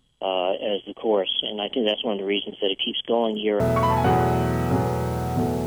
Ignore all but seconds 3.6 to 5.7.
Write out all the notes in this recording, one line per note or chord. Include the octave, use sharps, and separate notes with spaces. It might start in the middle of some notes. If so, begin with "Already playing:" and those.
Already playing: E2 B2 F#3 A3 E5
C#6
B5
A5
G#5
E2 B2 F#3 A3 F#5
E2 B2 F#3 A3
E2 B2 F#3 A3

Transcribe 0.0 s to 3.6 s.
uh, as the course, and I think that's one of the reasons that it keeps going year